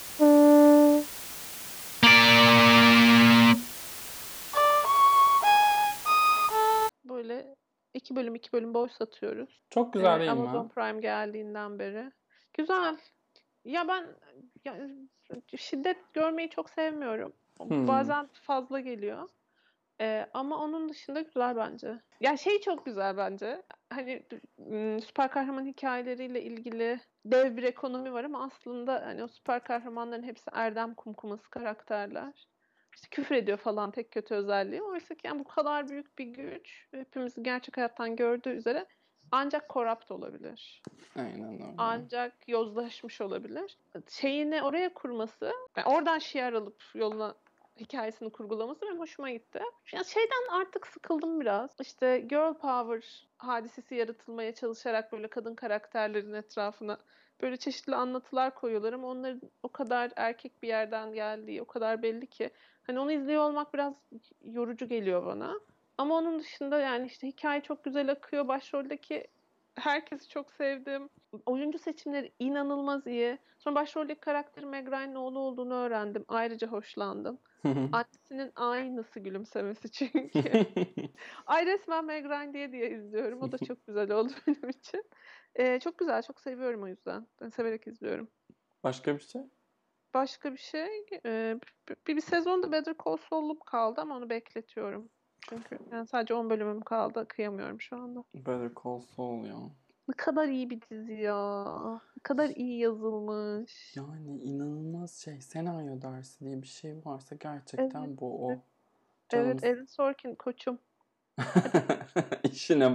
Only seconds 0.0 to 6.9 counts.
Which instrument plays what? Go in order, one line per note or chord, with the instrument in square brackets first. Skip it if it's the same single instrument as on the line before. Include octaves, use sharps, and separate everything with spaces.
[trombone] D4
[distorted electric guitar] A#3 D5
[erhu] D5
C#6
G#5
D#6
A4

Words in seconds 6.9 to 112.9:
Böyle iki bölüm iki bölüm boy satıyoruz. Çok güzel Ee, değil Amazon mi? Prime geldiğinden beri. Güzel. Ya ben ya, şiddet görmeyi çok sevmiyorum. Hmm. Bazen fazla geliyor. Ee, ama onun dışında güzel bence. Ya şey çok güzel bence. Hani süper kahraman hikayeleriyle ilgili dev bir ekonomi var ama aslında hani o süper kahramanların hepsi erdem kumkuması karakterler. İşte küfür ediyor falan tek kötü özelliği. Oysa ki yani bu kadar büyük bir güç hepimizin gerçek hayattan gördüğü üzere ancak korrupt olabilir. Aynen öyle. Ancak yozlaşmış olabilir. Şeyini oraya kurması, yani oradan şiar alıp yoluna hikayesini kurgulaması benim hoşuma gitti. Yani şeyden artık sıkıldım biraz. İşte girl power hadisesi yaratılmaya çalışarak böyle kadın karakterlerin etrafına böyle çeşitli anlatılar koyuyorlar ama onların o kadar erkek bir yerden geldiği o kadar belli ki hani onu izliyor olmak biraz yorucu geliyor bana. Ama onun dışında yani işte hikaye çok güzel akıyor. Başroldeki herkesi çok sevdim. Oyuncu seçimleri inanılmaz iyi. Sonra başroldeki karakterin Meg Ryan'ın oğlu olduğunu öğrendim. Ayrıca hoşlandım. Annesinin aynısı gülümsemesi çünkü. Ay resmen Meg Ryan diye diye izliyorum. O da çok güzel oldu benim için. Ee, çok güzel, çok seviyorum o yüzden. Ben severek izliyorum. Başka bir şey? Başka bir şey, e, bir, bir sezonda Better Call Saul'um kaldı ama onu bekletiyorum. Çünkü yani sadece 10 bölümüm kaldı. Kıyamıyorum şu anda. Better Call Saul ya. Ne kadar iyi bir dizi ya. Ne kadar iyi yazılmış. Yani inanılmaz şey. Senaryo dersi diye bir şey varsa gerçekten Evet, bu o. Canımız- Evet, Aaron Sorkin koçum. İşine